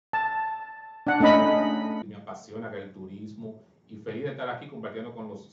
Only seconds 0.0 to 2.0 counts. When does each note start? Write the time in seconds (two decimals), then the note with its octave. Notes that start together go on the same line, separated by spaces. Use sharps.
0.13 A5
1.07 D4 F#5
1.20 A3 C#4 D#4 D#5 B5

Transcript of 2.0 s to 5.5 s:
y me apasiona, que es el turismo, y feliz de estar aquí compartiendo con los